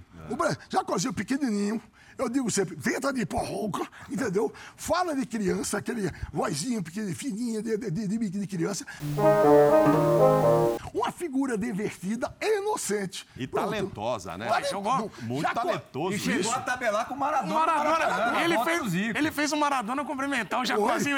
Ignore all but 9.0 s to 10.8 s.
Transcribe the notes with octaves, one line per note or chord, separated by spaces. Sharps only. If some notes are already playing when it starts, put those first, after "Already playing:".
Already playing: D3
G#3 D#4
D3
G#3 D#4
D3
A#2 D#3
G#3 C4
A#2